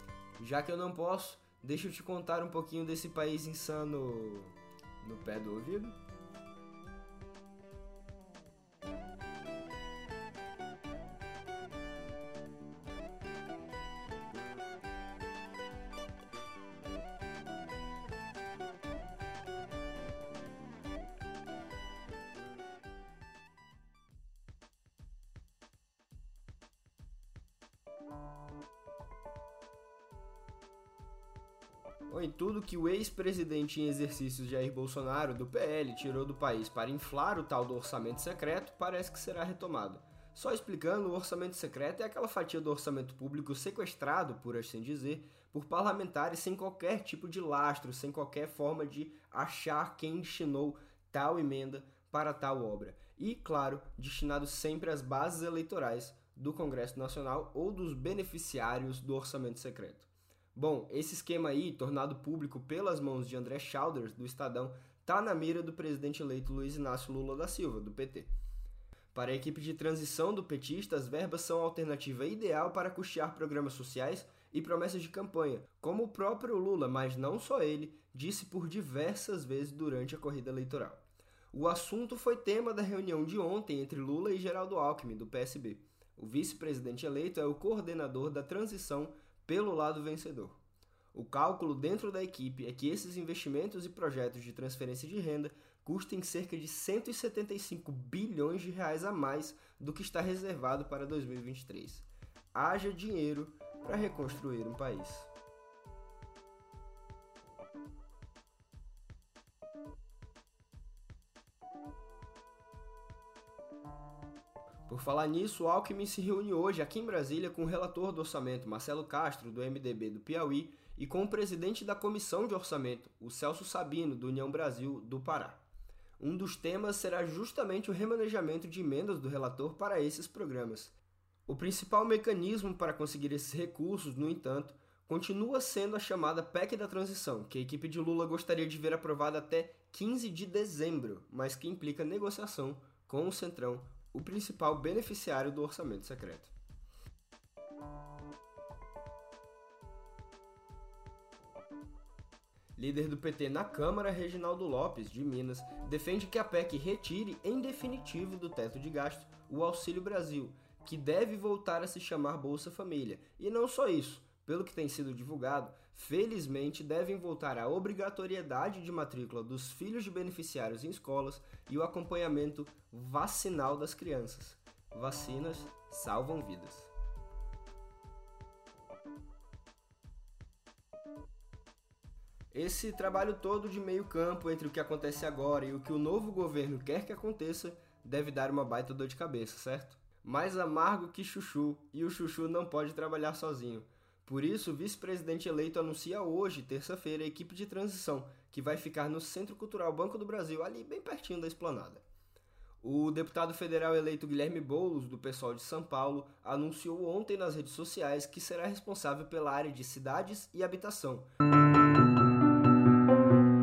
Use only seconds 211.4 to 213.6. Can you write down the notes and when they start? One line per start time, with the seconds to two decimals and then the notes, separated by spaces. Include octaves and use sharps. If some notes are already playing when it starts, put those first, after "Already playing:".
Already playing: D3 E6
211.52 D3 E6
211.74 D3 E6
211.95 B2 E6
212.17 B2 E6
212.41 D4
212.64 B2 E6
212.85 B2
213.08 C4
213.30 B2